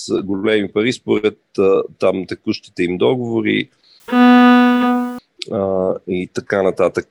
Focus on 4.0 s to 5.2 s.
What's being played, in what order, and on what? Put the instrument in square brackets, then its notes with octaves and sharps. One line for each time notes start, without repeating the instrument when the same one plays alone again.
[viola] B3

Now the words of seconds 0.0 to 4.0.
големи пари според там текущите им договори